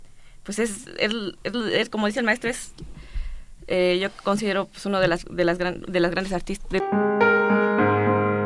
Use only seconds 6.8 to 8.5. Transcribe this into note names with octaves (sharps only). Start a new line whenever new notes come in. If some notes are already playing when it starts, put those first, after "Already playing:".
Already playing: G4
G#3
A#4
G#3
G#2
G#2